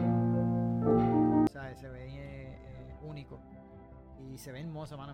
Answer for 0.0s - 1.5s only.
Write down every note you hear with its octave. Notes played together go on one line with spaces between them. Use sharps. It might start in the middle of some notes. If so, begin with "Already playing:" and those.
Already playing: A#2 F3
C5
A4
A#2 F3 G4
D#4
D#4